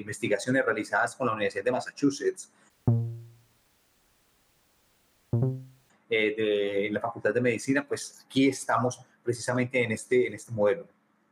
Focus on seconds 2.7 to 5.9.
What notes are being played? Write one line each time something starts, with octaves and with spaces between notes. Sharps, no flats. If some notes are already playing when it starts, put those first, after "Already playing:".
A#2
A#2
C3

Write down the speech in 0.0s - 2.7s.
investigaciones realizadas con la Universidad de Massachusetts,